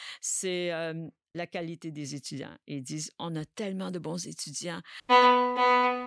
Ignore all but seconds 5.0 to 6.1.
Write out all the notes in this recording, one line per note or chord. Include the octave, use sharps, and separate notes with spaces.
B3
B3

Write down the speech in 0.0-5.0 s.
c'est euh, la qualité des étudiants. Ils disent, on a tellement de bons étudiants,